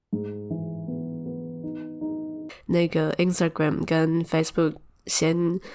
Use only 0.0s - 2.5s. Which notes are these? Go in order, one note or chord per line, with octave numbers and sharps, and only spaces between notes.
G#2
E3
B3
B3
D#4
D#4